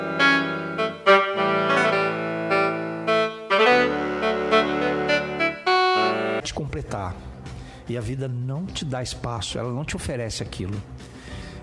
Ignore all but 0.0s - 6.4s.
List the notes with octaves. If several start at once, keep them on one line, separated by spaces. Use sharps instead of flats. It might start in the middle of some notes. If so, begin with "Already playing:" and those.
Already playing: F#2 E3 G3
C#4
A3
G3
A2 E3 G3
C#4
B3
A3
G3
G3
A3
G3
A3
D2 D3 F#3 B3
A3
A3
B3
D4
E4
F#4
A2 G3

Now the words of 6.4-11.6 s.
te completar e a vida não te dá espaço, ela não te oferece aquilo.